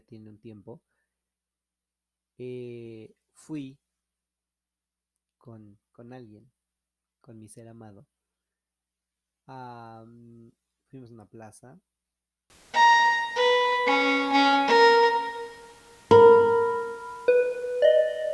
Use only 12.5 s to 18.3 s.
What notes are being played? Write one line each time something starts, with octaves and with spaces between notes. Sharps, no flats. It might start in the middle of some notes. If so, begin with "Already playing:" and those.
A#5
B4
C#4
C#4
A#4
A#4 B5
B4
D5 D#5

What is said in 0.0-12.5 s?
tiene un tiempo. Eh, fui con, con alguien, con mi ser amado fuimos a una plaza